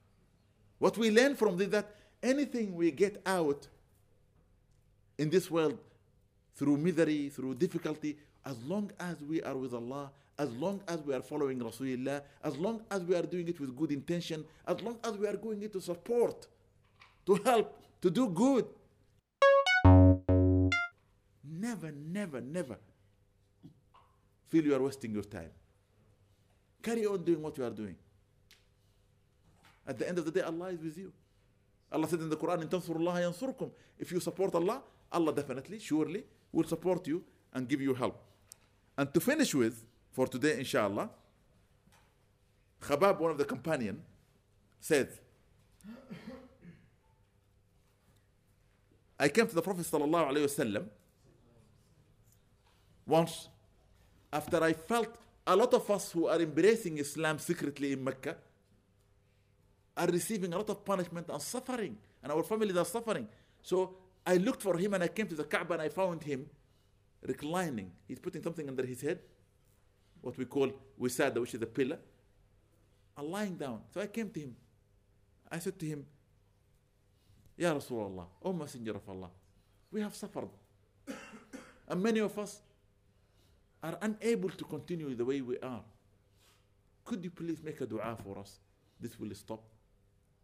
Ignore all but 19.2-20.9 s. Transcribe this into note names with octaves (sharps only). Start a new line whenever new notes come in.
C#5
F#5
F#2
F#2
F5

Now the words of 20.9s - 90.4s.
never, never, never feel you are wasting your time. Carry on doing what you are doing. At the end of the day, Allah is with you. Allah said in the Quran, Allah yansurkum. If you support Allah, Allah definitely, surely will support you and give you help. And to finish with, for today, inshallah, Khabab, one of the companion, said, I came to the Prophet sallallahu wasallam once after I felt a lot of us who are embracing Islam secretly in Mecca are receiving a lot of punishment and suffering, and our families are suffering. So I looked for him and I came to the Kaaba and I found him reclining. He's putting something under his head, what we call wisada, which is a pillar, and lying down. So I came to him. I said to him, Ya Rasulullah, O Messenger of Allah, we have suffered. and many of us are unable to continue the way we are. Could you please make a dua for us? This will stop.